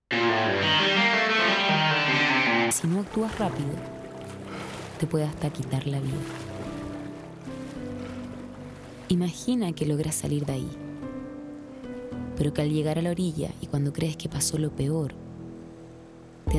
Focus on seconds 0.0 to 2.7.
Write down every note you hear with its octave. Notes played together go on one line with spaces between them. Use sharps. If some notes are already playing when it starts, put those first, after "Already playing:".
A#2
A2
G2
D#3
G3
A#3
A3
A3
F3
G3
D#3
D3
C3
D3
C3
A#2